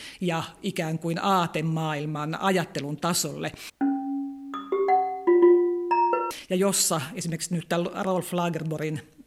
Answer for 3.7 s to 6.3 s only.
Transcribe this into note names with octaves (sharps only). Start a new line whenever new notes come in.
C#4
D#6
G4
F#5
F4
F4
A#5
B4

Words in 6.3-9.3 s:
ja jossa esimerkiksi nyt Rolf Lagerborin